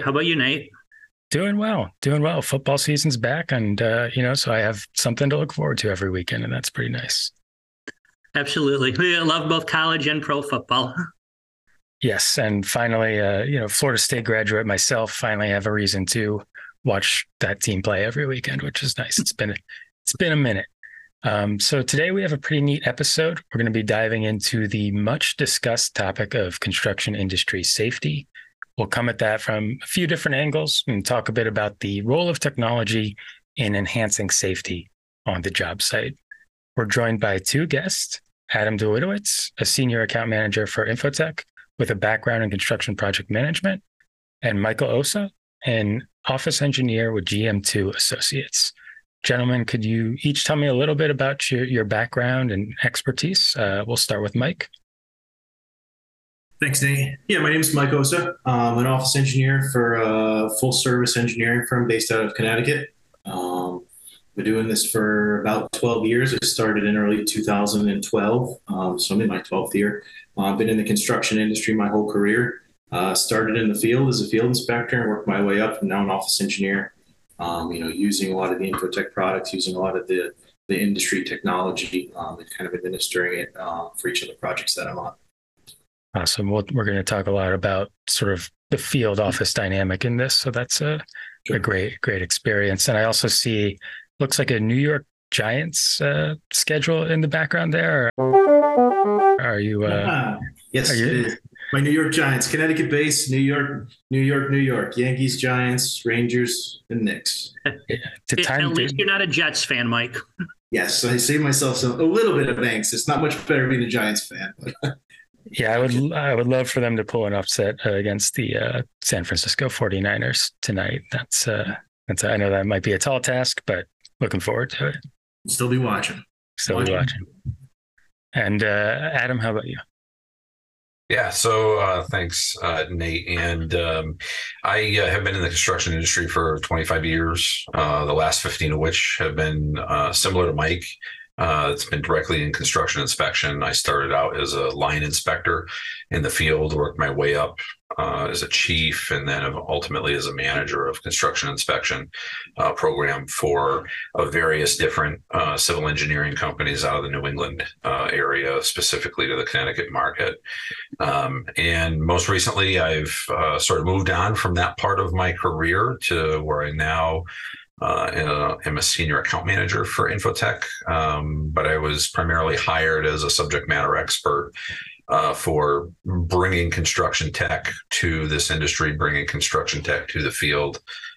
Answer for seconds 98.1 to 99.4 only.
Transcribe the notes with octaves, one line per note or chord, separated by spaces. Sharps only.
C3
G4
D4
D4
B3
G4
G#3
G4